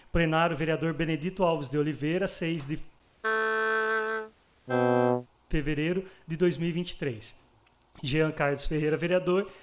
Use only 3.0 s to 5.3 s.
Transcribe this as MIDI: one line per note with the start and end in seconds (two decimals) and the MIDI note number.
3.25 4.21 57
4.70 5.15 47
4.70 5.09 60